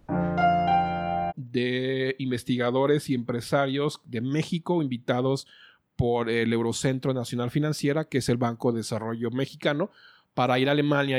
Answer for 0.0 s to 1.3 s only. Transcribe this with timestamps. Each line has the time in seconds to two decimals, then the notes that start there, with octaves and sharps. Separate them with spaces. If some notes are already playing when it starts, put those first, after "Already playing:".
0.09 F2 D3 F3
0.38 F5
0.67 G5